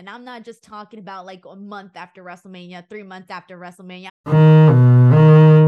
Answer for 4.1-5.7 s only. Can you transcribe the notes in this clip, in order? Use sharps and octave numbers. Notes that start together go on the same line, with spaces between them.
D#3
B2
D#3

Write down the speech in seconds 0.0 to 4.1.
And I'm not just talking about like a month after WrestleMania, three months after WrestleMania.